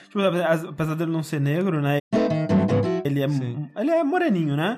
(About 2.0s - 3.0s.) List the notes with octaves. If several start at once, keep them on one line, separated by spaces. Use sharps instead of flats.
A3 C4 D#4 G#4 A4 B4
D#3
G2 E3 F#3 A3 C4
G#2 C#3 E3 B3
F3 E4 F#4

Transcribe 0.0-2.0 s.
Tipo, apesar dele não ser negro, né?